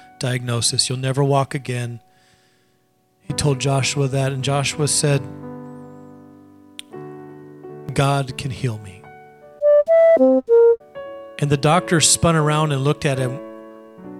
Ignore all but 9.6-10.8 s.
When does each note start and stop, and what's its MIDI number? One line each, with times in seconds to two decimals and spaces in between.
9.61 9.80 74
9.88 10.16 76
10.19 10.39 60
10.49 10.71 70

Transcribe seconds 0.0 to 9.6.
diagnosis, you'll never walk again, he told Joshua that, and Joshua said, God can heal me.